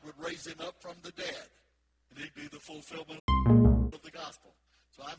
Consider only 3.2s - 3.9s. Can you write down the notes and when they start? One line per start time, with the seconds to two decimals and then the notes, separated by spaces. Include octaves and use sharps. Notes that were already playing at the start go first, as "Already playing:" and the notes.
3.28 C2 C6
3.46 A#2 G#3
3.65 C2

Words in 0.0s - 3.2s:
would raise him up from the dead. And he'd be the fulfillment